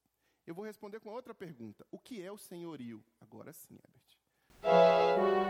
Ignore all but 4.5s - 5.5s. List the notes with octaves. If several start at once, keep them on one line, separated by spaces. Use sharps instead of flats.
F3 G#4 B4 C#5 E5 F5
G3 F#4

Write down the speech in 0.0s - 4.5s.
Eu vou responder com outra pergunta. O que é o senhorio? Agora sim, Herbert.